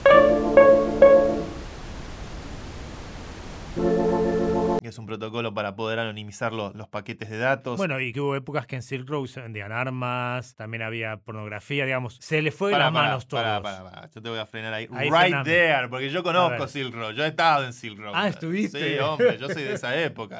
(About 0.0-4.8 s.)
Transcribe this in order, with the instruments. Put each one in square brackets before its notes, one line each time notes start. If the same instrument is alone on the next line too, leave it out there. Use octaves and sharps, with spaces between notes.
[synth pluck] C#5
[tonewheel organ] E3 A3 D4 F4 [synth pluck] D5
[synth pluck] C#5
C#5
[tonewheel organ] F3 A3 C#4 F4 A4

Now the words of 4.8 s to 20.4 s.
que es un protocolo para poder anonimizar lo- los paquetes de datos. Bueno, y que hubo épocas que en Silk Road se vendían armas, también había pornografía, digamos, se le fue de las manos todo. pará, pará, pará. Yo te voy a frenar ahí. Ahí right frename. there, porque yo conozco. Silk Road. Yo he estado en Silk Road. Ah, ¿estuviste? Sí, hombre, yo soy de esa época.